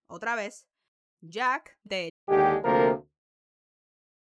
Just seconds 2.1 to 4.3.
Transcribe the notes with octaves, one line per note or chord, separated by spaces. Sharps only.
D#2 D3 G#3 G4
D2 C3 F3 A#3 A#4